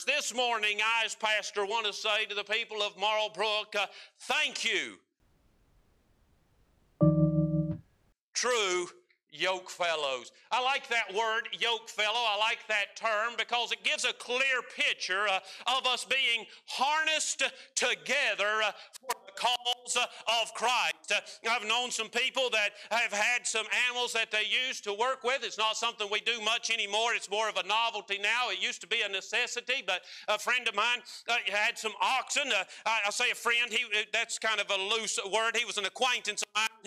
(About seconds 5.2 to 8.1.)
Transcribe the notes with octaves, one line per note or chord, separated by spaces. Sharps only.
D2 D#3 F3 D#4 D5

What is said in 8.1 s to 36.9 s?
true yoke fellows. I like that word, yoke fellow. I like that term because it gives a clear picture uh, of us being harnessed together uh, for cause uh, of Christ. Uh, I've known some people that have had some animals that they used to work with. It's not something we do much anymore. It's more of a novelty now. It used to be a necessity, but a friend of mine uh, had some oxen. I, I, say a friend, he, that's kind of a loose word. He was an acquaintance of mine.